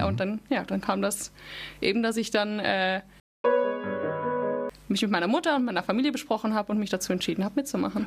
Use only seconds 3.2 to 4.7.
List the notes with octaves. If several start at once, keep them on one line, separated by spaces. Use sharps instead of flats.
B3 B4 C#5
G#3
G2
D#3
B3
G#3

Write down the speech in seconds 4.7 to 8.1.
mich mit meiner Mutter und meiner Familie besprochen habe und mich dazu entschieden habe, mitzumachen.